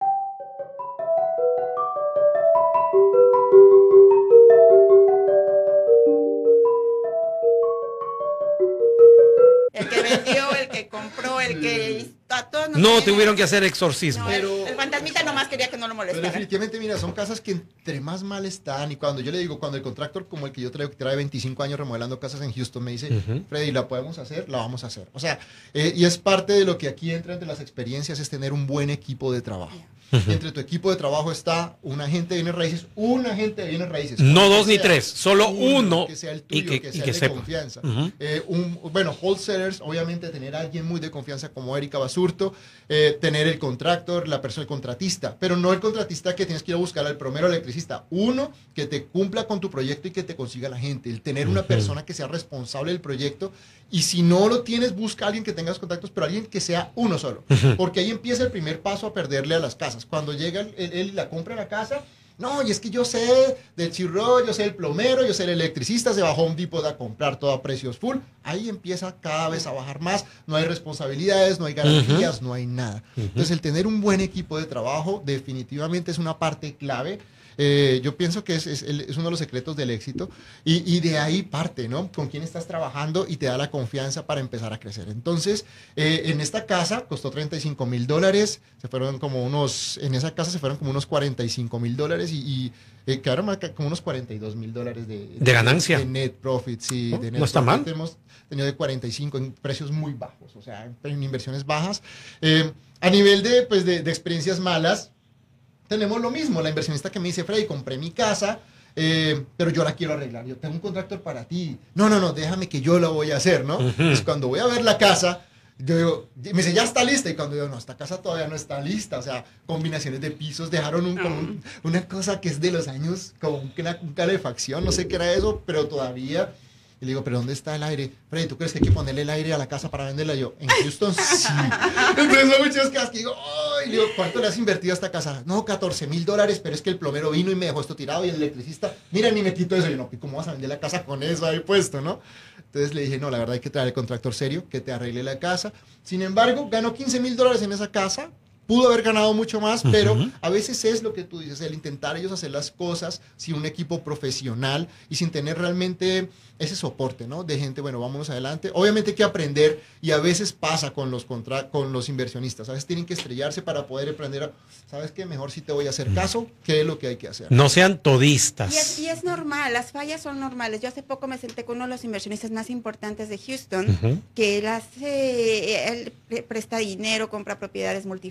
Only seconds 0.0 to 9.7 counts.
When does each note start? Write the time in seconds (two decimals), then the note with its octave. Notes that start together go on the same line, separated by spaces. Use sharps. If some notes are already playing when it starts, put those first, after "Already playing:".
0.01 G5
0.21 G5
0.40 C#5
0.59 C#5
0.79 B5
0.99 E5
1.17 F#5
1.38 B4
1.58 F#5
1.77 D6
1.96 D5
2.16 D5
2.35 E5
2.55 B5
2.74 B5
2.93 G4
3.13 B4
3.33 B5
3.52 G4
3.71 G4
3.91 G4
4.11 A#5
4.30 A#4
4.50 E5
4.70 G4
4.90 G4
5.08 F#5
5.28 D5
5.47 D5
5.67 D5
5.87 A#4
6.06 D4
6.25 G4
6.45 A#4
6.65 B5
6.84 A#4
7.04 E5
7.23 E5
7.43 A#4
7.63 C#6
7.82 C#5
8.01 C#6
8.20 D5
8.41 D5
8.60 F#4
8.80 A#4
8.99 A#4
9.18 C#5
9.37 B4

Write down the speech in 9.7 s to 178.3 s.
El que vendió, el que compró, el que No tuvieron que hacer exorcismo. No, el- Pero- el, fantasmita nomás quería que no lo Pero molestaran. definitivamente, mira, son casas que entre más mal están. Y cuando yo le digo, cuando el contractor como el que yo traigo, que trae 25 años remodelando casas en Houston, me dice, Ujú. Freddy, ¿la podemos hacer? La vamos a hacer. O sea, eh, y es parte de lo que aquí entra entre las experiencias, es tener un buen equipo de trabajo. Entre tu equipo de trabajo está un agente de bienes raíces, un agente de bienes raíces. No dos ni sea, tres, solo uno Que sea el y tuyo, que- y sea que el de sepa. confianza. Eh, un, bueno, wholesalers, obviamente tener a alguien muy de confianza como Erika Basurto, eh, tener el contractor, la persona, el contratista, pero no el contratista que tienes que ir a buscar al promero electricista. Uno, que te cumpla con tu proyecto y que te consiga la gente. El tener una persona que sea responsable del proyecto. Y si no lo tienes, busca a alguien que tengas contactos, pero alguien que sea uno solo. Porque ahí empieza el primer paso a perderle a las casas. Cuando llega él, él la compra la casa, no, y es que yo sé del chirro, yo sé el plomero, yo sé el electricista, se bajó un Depot a comprar todo a precios full. Ahí empieza cada vez a bajar más. No hay responsabilidades, no hay garantías, no hay nada. Entonces, el tener un buen equipo de trabajo definitivamente es una parte clave. Eh, yo pienso que es, es es uno de los secretos del éxito y, y de ahí parte, ¿no? Con quién estás trabajando y te da la confianza para empezar a crecer. Entonces, eh, en esta casa costó 35 mil dólares, se fueron como unos, en esa casa se fueron como unos 45 mil dólares y, y, eh, quedaron como unos 42 mil dólares de, De ganancia. De net profit, sí. Oh, de net no está profit. mal. Hemos tenido de 45 en precios muy bajos, o sea, en inversiones bajas. Eh, a nivel de, pues, de, de experiencias malas, tenemos lo mismo. La inversionista que me dice, Freddy, compré mi casa, eh, pero yo la quiero arreglar, yo tengo un contractor para ti. No, no, no, déjame que yo lo voy a hacer, ¿no? Entonces cuando voy a ver la casa, yo digo, me dice, ya está lista. Y cuando digo, no, esta casa todavía no está lista. O sea, combinaciones de pisos, dejaron un, como un- una cosa que es de los años, como una, un calefacción, no sé qué era eso, pero todavía. Y le digo, ¿pero dónde está el aire? Freddy, ¿tú crees que hay que ponerle el aire a la casa para venderla? Y yo, en Houston sí. Entonces son muchos casos que digo, ¡ay! Le digo, ¿cuánto le has invertido a esta casa? No, 14 mil dólares, pero es que el plomero vino y me dejó esto tirado y el electricista, mira, ni me quito eso. Y yo, no, ¿y ¿cómo vas a vender la casa con eso ahí puesto, no? Entonces le dije, no, la verdad hay que traer el contractor serio que te arregle la casa. Sin embargo, ganó 15 mil dólares en esa casa. Pudo haber ganado mucho más, pero a veces es lo que tú dices, el intentar ellos hacer las cosas sin un equipo profesional y sin tener realmente ese soporte, ¿no? De gente, bueno, vámonos adelante. Obviamente hay que aprender y a veces pasa con los, contra con los inversionistas. A veces tienen que estrellarse para poder aprender, a, ¿sabes qué? Mejor si te voy a hacer caso, ¿qué es lo que hay que hacer? No sean Y es, todistas. y es normal, las fallas son normales. Yo hace poco me senté con uno de los inversionistas más importantes de Houston, que él hace, él pre- presta dinero, compra propiedades